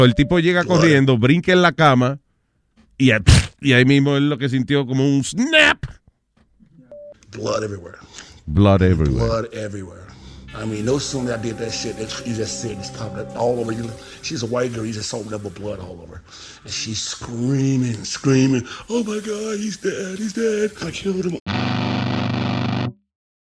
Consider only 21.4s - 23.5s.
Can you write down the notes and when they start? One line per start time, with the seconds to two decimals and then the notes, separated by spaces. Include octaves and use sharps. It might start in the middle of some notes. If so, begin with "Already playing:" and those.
21.47 G2 B2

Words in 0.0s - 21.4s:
el tipo llega corriendo, brinca en la cama y, a- y ahí mismo él lo que sintió como un snap. Blood everywhere. Blood everywhere. Blood everywhere. I mean, no sooner I did that shit, it, you just see it just popping up all over you. She's a white girl, you just saw double blood all over. And she's screaming, screaming, oh my God, he's dead, he's dead. I killed him,